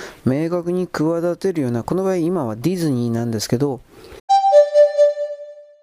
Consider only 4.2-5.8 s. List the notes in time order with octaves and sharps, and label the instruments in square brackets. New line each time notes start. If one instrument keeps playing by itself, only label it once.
[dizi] G5
D5
D5
D5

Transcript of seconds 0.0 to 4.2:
明確に企てるような、この場合今はディズニーなんですけど、